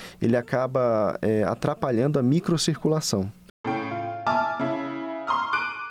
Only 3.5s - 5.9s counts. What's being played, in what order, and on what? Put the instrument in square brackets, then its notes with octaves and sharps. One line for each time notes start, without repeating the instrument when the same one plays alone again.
[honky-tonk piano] A2 C#3 G5
F4
E5 G#5 A5 D6 F6
C#3 E4
C6 C#6 D#6 F6
D6 F#6 D7 D#7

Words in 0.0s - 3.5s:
ele acaba é, atrapalhando a microcirculação.